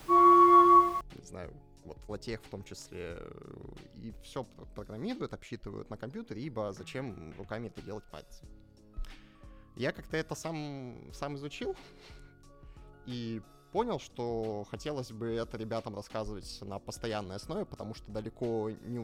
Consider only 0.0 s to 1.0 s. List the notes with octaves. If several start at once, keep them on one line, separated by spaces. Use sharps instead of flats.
F4 C#6